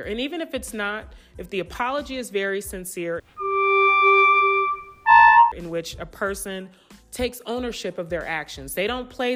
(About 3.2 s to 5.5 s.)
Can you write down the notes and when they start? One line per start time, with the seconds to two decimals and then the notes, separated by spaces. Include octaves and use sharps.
3.39 G4 D6
5.07 A5 A#5 C6